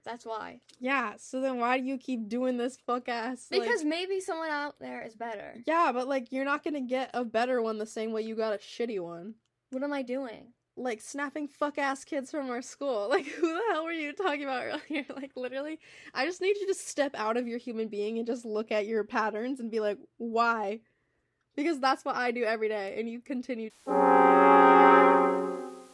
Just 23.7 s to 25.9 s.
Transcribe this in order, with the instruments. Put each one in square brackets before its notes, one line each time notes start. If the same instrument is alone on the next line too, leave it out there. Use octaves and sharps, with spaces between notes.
[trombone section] F#3 C4 C#4 G4 G#4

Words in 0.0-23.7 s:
That's why. Yeah, so then why do you keep doing this fuck ass? like- Because maybe someone out there is better. yeah, but like you're not gonna get a better one the same way you got a shitty one. What am I doing? Like snapping fuck ass kids from our school. Like, who the hell were you talking about earlier? Like, literally, I just need you to step out of your human being and just look at your patterns and be like, why? Because that's what I do every day, and you continue